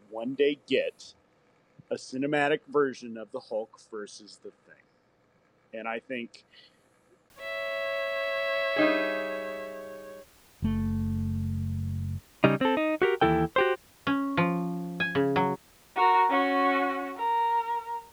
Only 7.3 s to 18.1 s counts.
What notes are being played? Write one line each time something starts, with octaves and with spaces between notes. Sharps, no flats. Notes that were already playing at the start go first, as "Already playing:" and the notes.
C#5 E5
G3 D#4 G#4
F#1 A3
C#3 G3 D#4
C4 A4
D#4
F#4 G4 A#4
D#2 G#2 E3 E4 A4 G5
F#4 G4 C5
C#4
F3
G#5
C#3
F#3
F#4 A#4
C#4 F#4
A#4